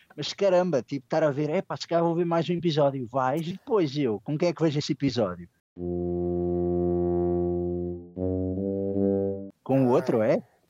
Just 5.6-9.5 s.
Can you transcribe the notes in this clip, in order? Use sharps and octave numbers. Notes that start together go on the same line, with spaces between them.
F2
F#2
G2
G2